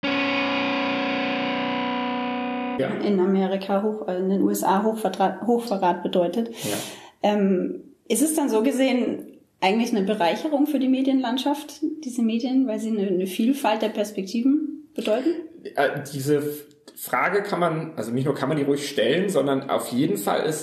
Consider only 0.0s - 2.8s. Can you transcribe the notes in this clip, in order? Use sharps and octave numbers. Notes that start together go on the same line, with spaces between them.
B3 C#4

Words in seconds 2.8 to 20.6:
ja. in Amerika, hoch, äh, in den USA Hochverrat, Hochverrat bedeutet. Ja. Ähm, ist es dann so gesehen, eigentlich eine Bereicherung für die Medienlandschaft, diese Medien, weil sie eine, eine Vielfalt der Perspektiven bedeuten? Äh, diese Frage kann man, also nicht nur kann man die ruhig stellen, sondern auf jeden Fall ist